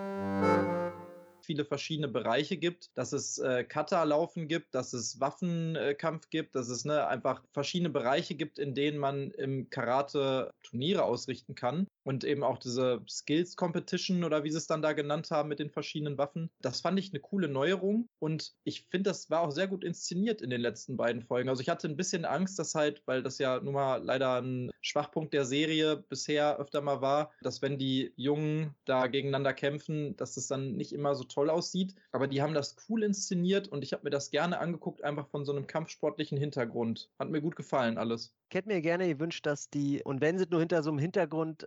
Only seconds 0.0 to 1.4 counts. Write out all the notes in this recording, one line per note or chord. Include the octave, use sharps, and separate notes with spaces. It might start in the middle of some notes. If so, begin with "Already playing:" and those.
Already playing: G3
G2
F3 A4
F3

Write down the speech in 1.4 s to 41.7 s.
viele verschiedene Bereiche gibt, dass es äh, Kata-Laufen gibt, dass es Waffenkampf gibt, dass es ne, einfach verschiedene Bereiche gibt, in denen man im Karate Turniere ausrichten kann und eben auch diese Skills Competition oder wie sie es dann da genannt haben mit den verschiedenen Waffen. Das fand ich eine coole Neuerung und ich finde, das war auch sehr gut inszeniert in den letzten beiden Folgen. Also ich hatte ein bisschen Angst, dass halt, weil das ja nun mal leider ein Schwachpunkt der Serie bisher öfter mal war, dass wenn die Jungen da gegeneinander kämpfen, dass das dann nicht immer so toll aussieht. Aber die haben das cool inszeniert und ich habe mir das gerne angeguckt, einfach von so einem kampfsportlichen Hintergrund. Hat mir gut gefallen alles. Ich hätte mir gerne gewünscht, dass die, und wenn sie nur hinter so einem Hintergrund